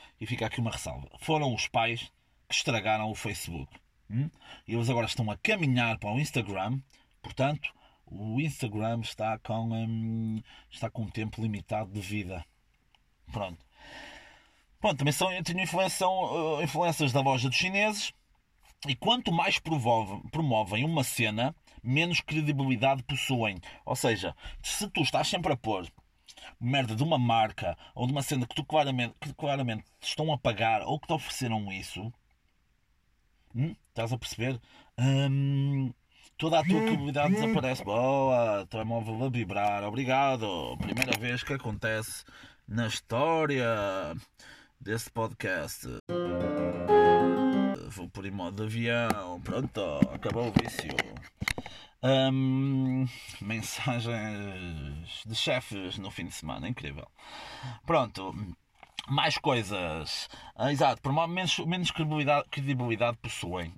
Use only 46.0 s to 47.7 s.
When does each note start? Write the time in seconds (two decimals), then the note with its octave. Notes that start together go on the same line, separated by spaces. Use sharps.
46.09 F3
46.25 F2
46.40 D3
46.57 F2
46.73 F2
46.88 F2 G#4
47.05 F3
47.20 C4
47.36 C4
47.53 G3